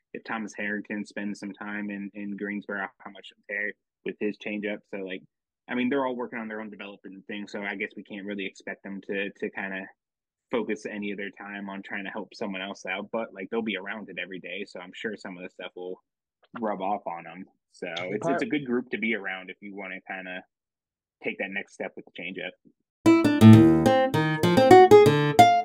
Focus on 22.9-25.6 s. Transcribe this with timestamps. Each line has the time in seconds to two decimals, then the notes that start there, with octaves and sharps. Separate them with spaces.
23.06 E4
23.24 D4
23.41 A2
23.53 D#2
23.86 C4
24.14 D#3
24.43 F3
24.57 C4
24.71 F#4
24.91 G#4
25.06 D3
25.39 F5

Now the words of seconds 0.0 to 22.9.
If Thomas Harrington spends some time in in Greensboro, how much there with his changeup? So like, I mean, they're all working on their own development thing. So I guess we can't really expect them to to kind of focus any of their time on trying to help someone else out. But like they'll be around it every day, so I'm sure some of the stuff will rub off on them. So it's it's a good group to be around if you want to kind of take that next step with the changeup.